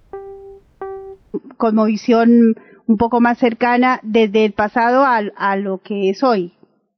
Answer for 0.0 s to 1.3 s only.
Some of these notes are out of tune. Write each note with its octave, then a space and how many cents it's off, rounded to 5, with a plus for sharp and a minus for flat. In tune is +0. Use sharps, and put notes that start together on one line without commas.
G4 +5
G4 -20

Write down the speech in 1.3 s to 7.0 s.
cosmovisión un poco más cercana desde el pasado a, a lo que es hoy.